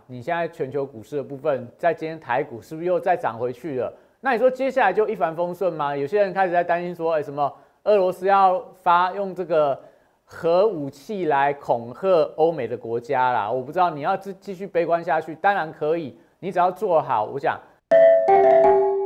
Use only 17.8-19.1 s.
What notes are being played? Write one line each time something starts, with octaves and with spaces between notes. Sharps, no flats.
C#5 E5
G4 G5
F5
E5
F5
G4 G#5